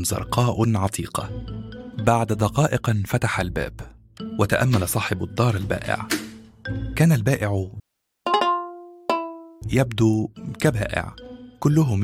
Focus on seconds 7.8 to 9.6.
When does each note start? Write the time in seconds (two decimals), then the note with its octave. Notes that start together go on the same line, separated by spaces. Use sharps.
8.26 F4
8.34 G#4
8.41 F4
9.10 E4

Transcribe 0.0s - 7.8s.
زرقاء عتيقة. بعد دقائق فتح الباب وتأمل صاحب الدار البائع. كان البائع